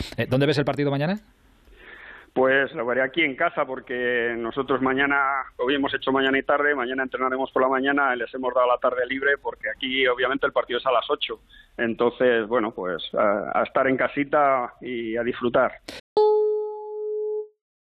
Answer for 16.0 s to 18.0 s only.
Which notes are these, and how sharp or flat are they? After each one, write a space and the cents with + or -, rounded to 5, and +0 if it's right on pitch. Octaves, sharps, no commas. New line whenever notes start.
G#4 +40